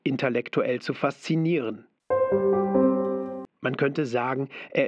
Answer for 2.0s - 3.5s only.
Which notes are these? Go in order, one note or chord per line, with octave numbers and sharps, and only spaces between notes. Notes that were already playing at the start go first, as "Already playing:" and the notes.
C5
G3
G4
C4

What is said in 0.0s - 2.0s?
intellektuell zu faszinieren.